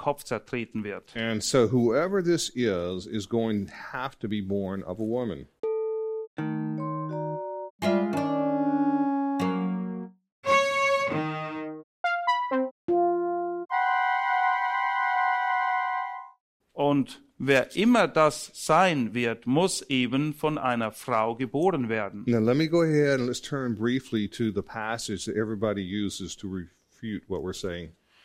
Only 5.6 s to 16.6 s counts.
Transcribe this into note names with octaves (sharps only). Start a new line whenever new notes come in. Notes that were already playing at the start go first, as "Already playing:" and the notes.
A4
D#3 A3
C#5 C6
F#4 D5 A#5
G3 G#3 F4 E5
D#3 C#4 D4
F#3 A#3
C#5
D#3
F5
B5
C4
F4
F#5 G5 B5 C6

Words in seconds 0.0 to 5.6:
Kopf zertreten wird. And so whoever this is, is going to have to be born of a woman.